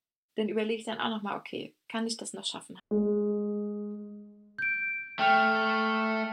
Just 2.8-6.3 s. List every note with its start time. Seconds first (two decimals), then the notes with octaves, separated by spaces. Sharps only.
2.91 G#3
4.58 G6 D7
5.19 A3 G5 F6 F7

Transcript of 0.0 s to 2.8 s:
dann überlege ich dann auch nochmal, okay, kann ich das noch schaffen?